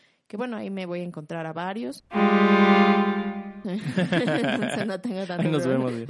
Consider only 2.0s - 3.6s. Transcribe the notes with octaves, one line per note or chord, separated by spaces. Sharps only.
G3 G#3 F4 G4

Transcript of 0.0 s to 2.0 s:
Que bueno, ahí me voy a encontrar a varios.